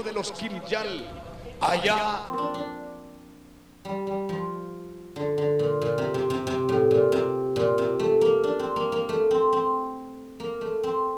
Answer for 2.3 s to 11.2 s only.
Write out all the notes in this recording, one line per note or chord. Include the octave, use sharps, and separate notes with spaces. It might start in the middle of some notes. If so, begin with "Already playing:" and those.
Already playing: F3 A#3 C4
D4
D4
G3
G3
F3
D3
D3
A#2
A#2
C3
C3
C3
C3
A2
A#2
C3
A#2
C3
A3
A#3
D4
C4
A#3
A#3
A3
C4
C4
A#3
A3
C4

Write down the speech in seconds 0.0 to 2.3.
de los Kimyal, allá